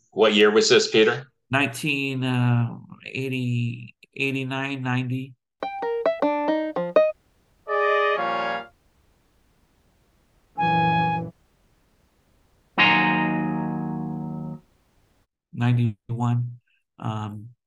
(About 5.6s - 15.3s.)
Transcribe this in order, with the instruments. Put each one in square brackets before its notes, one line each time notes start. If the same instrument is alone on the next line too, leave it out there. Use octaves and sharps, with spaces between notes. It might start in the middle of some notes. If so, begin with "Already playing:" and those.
[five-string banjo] G5
A#4
E5
D4
D#4
F3
D#5
[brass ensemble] G#4 D5 D#5
A#2 F3 G3 C#4 C#5 F5
[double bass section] A#1 F#2 E3 [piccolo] G#5
[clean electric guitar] D#2 F#3 D#4 G#5 A#5 C6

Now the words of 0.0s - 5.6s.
What year was this, Peter? 1980, uh, 89, 90.